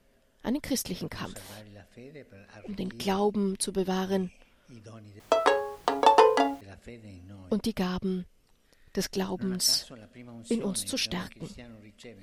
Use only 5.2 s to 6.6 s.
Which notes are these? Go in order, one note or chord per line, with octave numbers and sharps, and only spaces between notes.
E5
G#4 C#5
C#3
C#5 A5
A4 B4 C5
C#4 F5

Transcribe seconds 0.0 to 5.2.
einen christlichen Kampf, um den Glauben zu bewahren